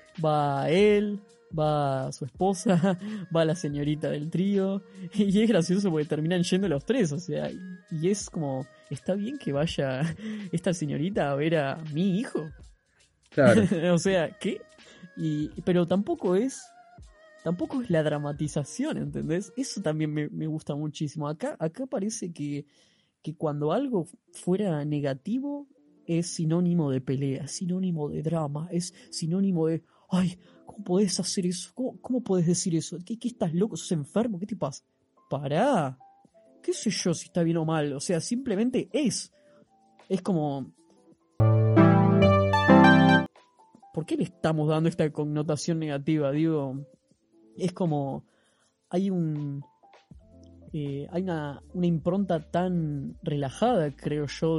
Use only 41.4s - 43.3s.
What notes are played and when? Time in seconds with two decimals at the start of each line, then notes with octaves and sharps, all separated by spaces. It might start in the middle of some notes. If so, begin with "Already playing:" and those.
Already playing: A2 D5
41.76 E3 G3 E4
42.22 G2 D5
42.53 A5
42.68 E3 G3 C4
42.84 G5
43.09 G5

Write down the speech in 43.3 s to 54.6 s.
¿por qué le estamos dando esta connotación negativa? Digo, es como, hay un, eh, hay una, una, impronta tan relajada, creo yo,